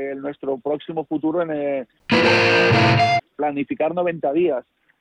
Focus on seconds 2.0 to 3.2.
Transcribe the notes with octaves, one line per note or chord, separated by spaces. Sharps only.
A#3 E4 F4 B4
F4 A#4 C5 G5 A5
A2 C3 A3 E4 F5
F5